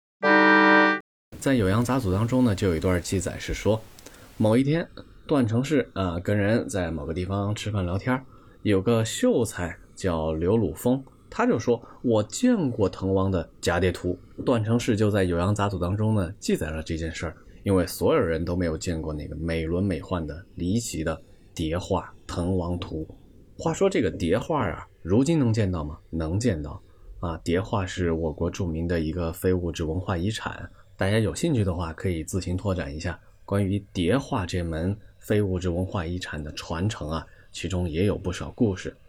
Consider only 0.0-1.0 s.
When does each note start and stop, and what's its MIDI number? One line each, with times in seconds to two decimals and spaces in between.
0.24 0.93 50
0.24 0.93 55
0.24 0.93 63
0.24 0.93 66
0.24 0.93 67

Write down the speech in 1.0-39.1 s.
在《酉阳杂俎》当中呢，就有一段记载是说，某一天，段成式啊跟人在某个地方吃饭聊天，有个秀才叫刘鲁峰，他就说：“我见过滕王的蛱蝶图。”段成式就在《酉阳杂俎》当中呢记载了这件事儿，因为所有人都没有见过那个美轮美奂的离奇的蝶画《滕王图》。话说这个蝶画啊，如今能见到吗？能见到。啊，蝶画是我国著名的一个非物质文化遗产，大家有兴趣的话可以自行拓展一下关于蝶画这门非物质文化遗产的传承啊，其中也有不少故事。